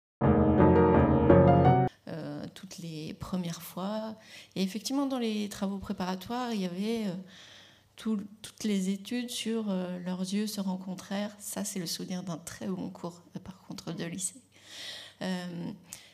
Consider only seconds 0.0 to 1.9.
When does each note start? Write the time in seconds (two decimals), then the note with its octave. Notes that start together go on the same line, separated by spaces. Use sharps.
0.21 F1 D#2 D#3 G#3
0.58 F1 F2 D#3 F#3
0.76 A#4
0.93 F1 D#2 C#3
1.29 F#1 F#2 C#3 F3 C#5
1.48 F5
1.65 C3 F#3 F#5